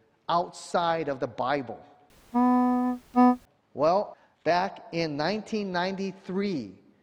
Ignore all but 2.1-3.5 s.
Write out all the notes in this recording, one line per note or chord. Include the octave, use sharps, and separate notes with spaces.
B3
B3